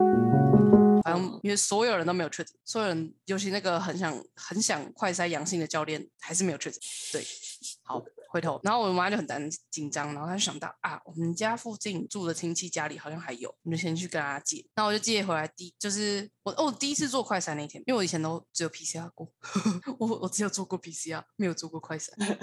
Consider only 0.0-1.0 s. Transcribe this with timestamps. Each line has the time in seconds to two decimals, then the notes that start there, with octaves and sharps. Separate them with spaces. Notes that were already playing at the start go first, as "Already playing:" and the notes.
Already playing: G#3 F#4
0.13 A#2
0.32 C#3
0.53 G#3
0.73 G#3